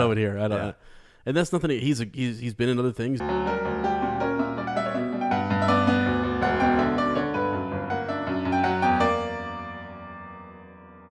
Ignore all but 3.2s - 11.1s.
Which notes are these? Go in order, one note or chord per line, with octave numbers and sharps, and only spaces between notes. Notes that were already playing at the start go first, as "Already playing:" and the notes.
Already playing: D2
F#3
G3 A#4
D2
G3 G4
A#2
C#4 A#4
A#2 E5
G3 D5
F#5
G3 E5
C#5
B2 E5
G3
G5
G2 F#5
G2
E5
B3 D5
B3
D2
D2
E1 F#5
B2 G5
D3 E5
D3 D5
D3 C#5
G2 B4
F#2
G1
A#3 F#5
D4 E5
F#2
F#2
G5
F#3 F#5
E2 G5
A#3 D5